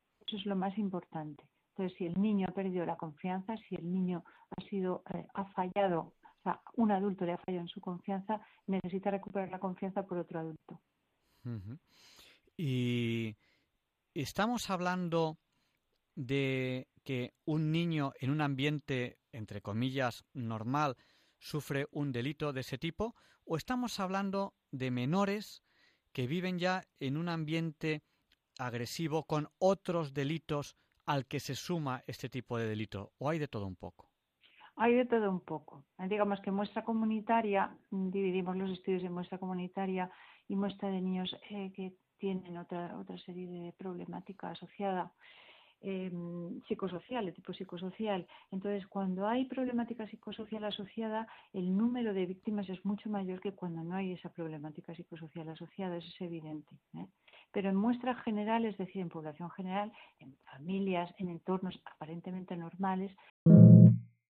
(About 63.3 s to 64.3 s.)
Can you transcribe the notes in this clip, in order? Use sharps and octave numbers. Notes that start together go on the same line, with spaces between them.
A#2 E3 F3 G#3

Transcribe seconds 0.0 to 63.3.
Eso es lo más importante. Entonces, si el niño ha perdido la confianza, si el niño ha sido, eh, ha fallado, sea, un adulto le ha fallado en su confianza, necesita recuperar la confianza por otro adulto. Y estamos hablando de que un niño en un ambiente, entre comillas, normal, sufre un delito de ese tipo, o estamos hablando de menores que viven ya en un ambiente agresivo con otros delitos al que se suma este tipo de delito, o hay de todo un poco. Hay de todo un poco. Digamos que muestra comunitaria, dividimos los estudios en muestra comunitaria y muestra de niños eh, que tienen otra, otra serie de problemática asociada eh, psicosocial, de tipo psicosocial. Entonces, cuando hay problemática psicosocial asociada, el número de víctimas es mucho mayor que cuando no hay esa problemática psicosocial asociada, eso es evidente. ¿eh? Pero en muestras generales, es decir, en población general, en familias, en entornos aparentemente normales,